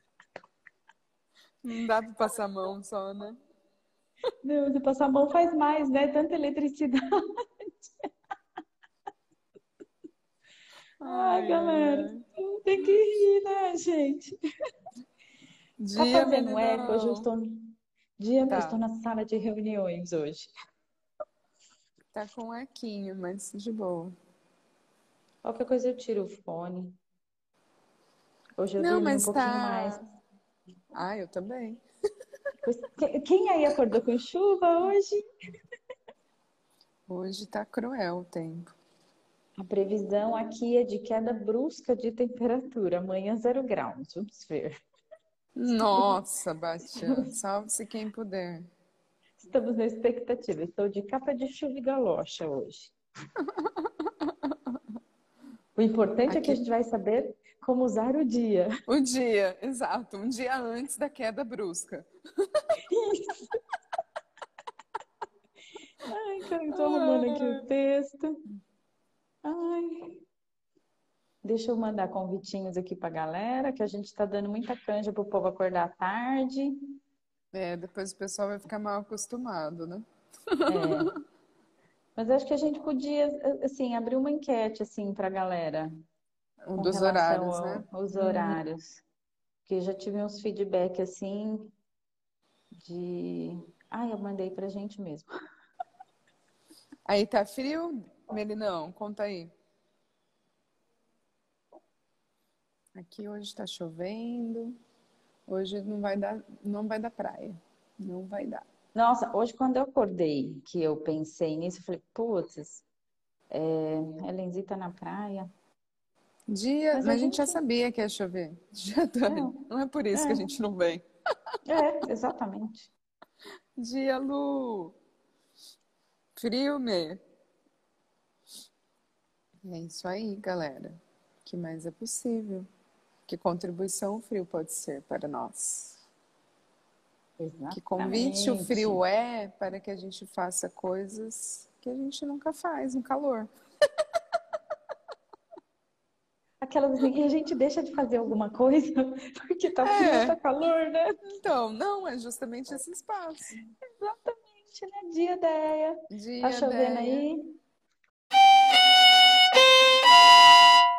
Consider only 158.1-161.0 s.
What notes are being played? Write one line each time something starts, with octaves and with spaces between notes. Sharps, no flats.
G5
F#5
C5
F5 B5